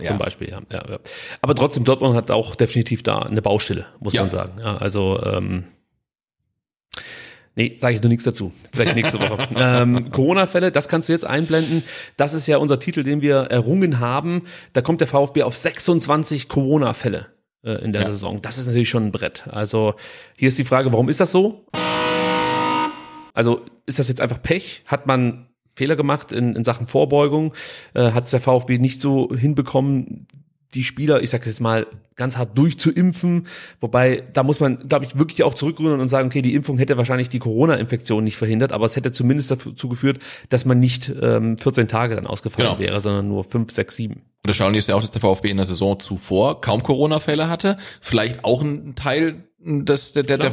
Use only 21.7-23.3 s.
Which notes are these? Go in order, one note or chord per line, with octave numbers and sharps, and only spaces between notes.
D#4 B4